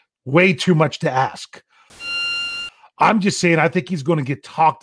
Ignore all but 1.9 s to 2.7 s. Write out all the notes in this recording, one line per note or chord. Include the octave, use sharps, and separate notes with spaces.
F6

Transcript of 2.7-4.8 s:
I'm just saying I think he's going to get talked